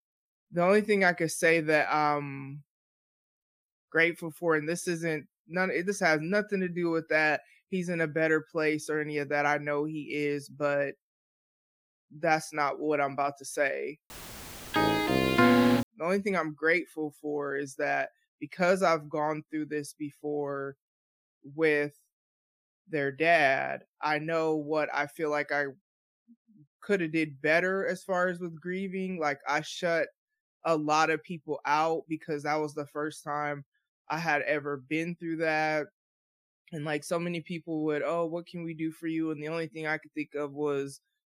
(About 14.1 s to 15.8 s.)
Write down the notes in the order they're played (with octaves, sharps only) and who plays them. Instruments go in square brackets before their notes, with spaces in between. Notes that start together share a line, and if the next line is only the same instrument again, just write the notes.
[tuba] A1 [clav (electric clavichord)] D#4 [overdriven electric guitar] G#4
[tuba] C2 [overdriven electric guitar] F4
[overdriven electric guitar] A#2 C#4 [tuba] B3 [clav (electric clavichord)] F4